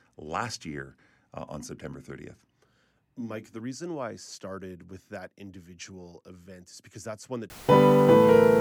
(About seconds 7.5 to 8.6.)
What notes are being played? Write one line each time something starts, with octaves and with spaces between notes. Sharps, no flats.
D3 G3 B3 B4
A2 E3 A3 B4
A#4